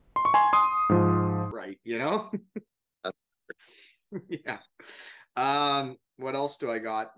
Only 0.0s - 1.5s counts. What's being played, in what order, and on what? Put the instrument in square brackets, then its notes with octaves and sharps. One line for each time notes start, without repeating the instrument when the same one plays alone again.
[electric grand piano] C6
C#6
G#5 C6
C6 D#6
G#2 F3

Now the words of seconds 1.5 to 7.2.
right. You know? yeah. Um. What else do I got?